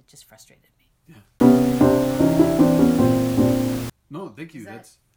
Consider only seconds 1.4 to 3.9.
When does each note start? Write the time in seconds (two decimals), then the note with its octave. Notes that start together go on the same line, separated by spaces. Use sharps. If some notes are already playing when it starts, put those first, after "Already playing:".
1.41 C3 B3 C#4
1.80 C3 C4 D4
2.19 E3 C#4 D#4
2.39 D4 E4
2.59 E3 C4 D4
2.79 B3 C#4
2.99 A#2 C4
3.37 A#2 C4 D4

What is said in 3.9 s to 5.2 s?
No, thank you. That- That's